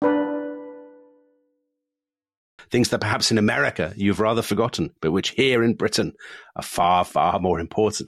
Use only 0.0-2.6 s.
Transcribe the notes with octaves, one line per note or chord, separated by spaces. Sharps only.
D4 B4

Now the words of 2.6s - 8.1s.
things that perhaps in America you've rather forgotten, but which here in Britain are far, far more important.